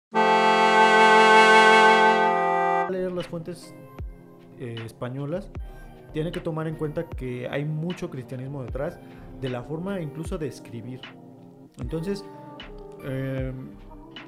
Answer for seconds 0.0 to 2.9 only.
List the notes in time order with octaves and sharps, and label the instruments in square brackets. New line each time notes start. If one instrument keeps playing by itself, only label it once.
[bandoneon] F3 G4 [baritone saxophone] A3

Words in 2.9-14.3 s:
leer las fuentes eh, españolas, tiene que tomar en cuenta que hay mucho cristianismo detrás de la forma incluso de escribir. Entonces, eh,